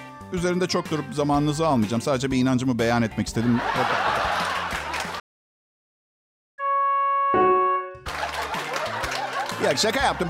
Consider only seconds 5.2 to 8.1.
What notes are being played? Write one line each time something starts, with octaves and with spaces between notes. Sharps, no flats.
C#5
F#4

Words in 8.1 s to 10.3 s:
Ya şaka yaptım.